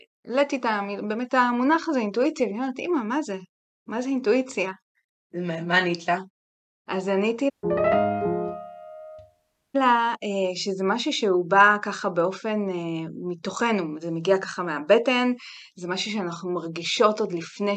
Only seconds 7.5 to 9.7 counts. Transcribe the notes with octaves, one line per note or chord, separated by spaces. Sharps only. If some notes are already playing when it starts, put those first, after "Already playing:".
F3 G#3
D5
D#5
E5
G#2 D#5 F5
F3 G#3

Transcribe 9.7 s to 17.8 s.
לה אה, שזה משהו שהוא בא ככה באופן אה, מתוכנו, זה מגיע ככה מהבטן, זה משהו שאנחנו מרגישות עוד לפני